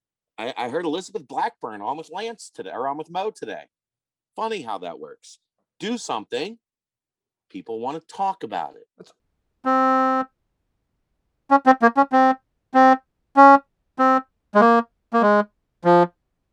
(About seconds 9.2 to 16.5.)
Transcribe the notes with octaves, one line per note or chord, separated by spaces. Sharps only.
C4
C#4
C4
A#3
C#4
C4
C4
C#4
C4
G#3
A#3
A#3
G#3
F3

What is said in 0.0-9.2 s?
I, I heard elizabeth blackburn on with lance today or on with mo today. Funny how that works. Do something. People want to talk about it.